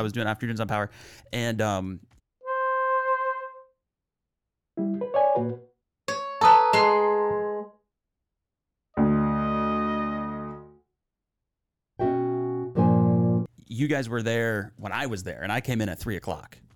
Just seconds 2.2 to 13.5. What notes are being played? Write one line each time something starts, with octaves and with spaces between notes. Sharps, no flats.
C5
G3 E4
B4
C#5 D5 G#5
A#2 F#4 B4
C#5
A4 B4 A5 A#5 D#6
G#3 C6
D2 D#5
B2 C#4 F#4 E5 G5
G2 A#2 F3 A#3 C5 G#5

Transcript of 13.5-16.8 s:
you guys were there when I was there, and I came in at three o'clock.